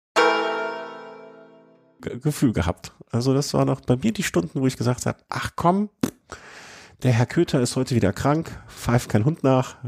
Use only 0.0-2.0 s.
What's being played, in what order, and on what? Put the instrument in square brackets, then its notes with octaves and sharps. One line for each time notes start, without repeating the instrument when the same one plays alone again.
[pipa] C3 E3 A3 A#4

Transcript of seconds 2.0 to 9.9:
Gefühl gehabt. Also das waren auch bei mir die Stunden, wo ich gesagt habe, ach komm, der Herr Köter ist heute wieder krank, pfeift kein Hund nach,